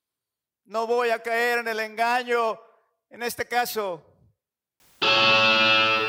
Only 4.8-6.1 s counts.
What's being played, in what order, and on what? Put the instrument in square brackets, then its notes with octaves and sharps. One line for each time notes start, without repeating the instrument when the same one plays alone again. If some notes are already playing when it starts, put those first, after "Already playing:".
[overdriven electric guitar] A4 C#5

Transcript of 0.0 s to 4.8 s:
No voy a caer en el engaño. En este caso,